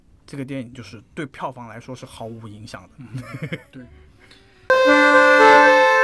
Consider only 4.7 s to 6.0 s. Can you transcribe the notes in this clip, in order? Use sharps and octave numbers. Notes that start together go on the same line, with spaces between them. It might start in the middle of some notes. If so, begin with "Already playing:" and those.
Already playing: C5
D4
C5
A4
C5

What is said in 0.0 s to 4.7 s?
这个电影就是对票房来说是毫无影响的。嗯